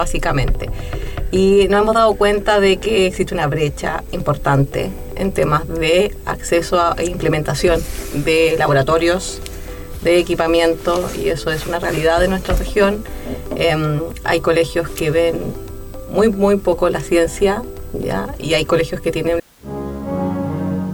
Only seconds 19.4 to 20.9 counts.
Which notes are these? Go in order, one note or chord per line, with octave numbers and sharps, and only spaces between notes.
C#2 C#3 G#3
G#1 F#2 F#3 C#4
F#1 F#2 D#3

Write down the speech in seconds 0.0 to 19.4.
básicamente. Y nos hemos dado cuenta de que existe una brecha importante en temas de acceso a, e implementación de laboratorios, de equipamiento y eso es una realidad de nuestra región. Em, hay colegios que ven muy, muy poco la ciencia y hay colegios que tienen